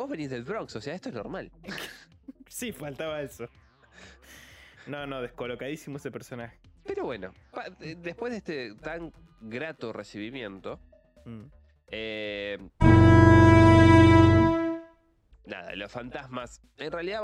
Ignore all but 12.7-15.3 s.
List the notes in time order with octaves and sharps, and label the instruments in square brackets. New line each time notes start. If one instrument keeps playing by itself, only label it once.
[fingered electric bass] F#1 A#2 [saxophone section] E4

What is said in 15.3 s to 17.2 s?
nada, los fantasmas. En realidad